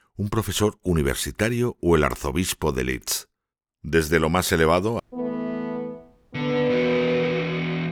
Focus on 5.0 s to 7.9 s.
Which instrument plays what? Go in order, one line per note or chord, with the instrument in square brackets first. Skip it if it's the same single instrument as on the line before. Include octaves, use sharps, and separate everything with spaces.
[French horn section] E3 A3 B3
[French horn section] D#2 B3 [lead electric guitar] D3
[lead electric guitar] E2 F#4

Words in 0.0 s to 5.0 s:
un profesor universitario o el arzobispo de Leeds. Desde lo más elevado